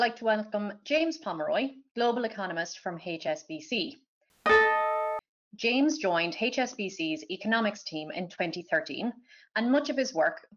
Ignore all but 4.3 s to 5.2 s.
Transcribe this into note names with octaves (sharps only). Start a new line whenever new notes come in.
A4 D#5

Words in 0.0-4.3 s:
like to welcome James Pomeroy, global economist from HSBC.